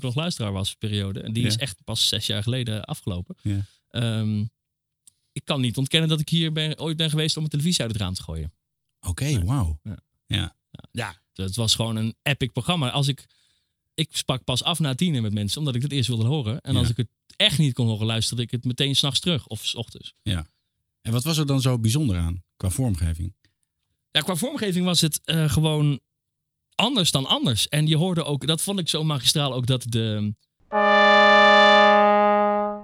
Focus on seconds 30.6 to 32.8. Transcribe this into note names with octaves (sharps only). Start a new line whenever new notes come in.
G#3 D5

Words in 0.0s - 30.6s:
nog luisteraar was, periode. En die Ja. is echt pas zes jaar geleden afgelopen. Ja. Ehm, ik kan niet ontkennen dat ik hier ben, ooit ben geweest om een televisie uit het raam te gooien. Oké, wauw. Ja. Ja. Ja, het was gewoon een epic programma. Als ik, ik sprak pas af na tienen met mensen, omdat ik het eerst wilde horen. En Ja. als ik het echt niet kon horen, luisterde ik het meteen s'nachts terug of s ochtends. ja. En wat was er dan zo bijzonder aan qua vormgeving? Ja, qua vormgeving was het eh, gewoon anders dan anders. En je hoorde ook, dat vond ik zo magistraal ook, dat de,